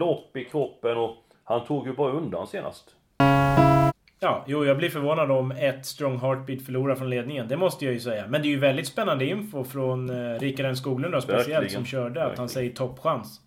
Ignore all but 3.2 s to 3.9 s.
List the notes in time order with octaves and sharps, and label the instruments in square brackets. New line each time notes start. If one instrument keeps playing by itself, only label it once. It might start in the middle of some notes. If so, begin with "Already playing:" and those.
Already playing: [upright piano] C#3 [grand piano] C#4
[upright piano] C#3 [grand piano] E4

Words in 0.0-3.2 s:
Lopp i kroppen och han tog ju bara undan senast.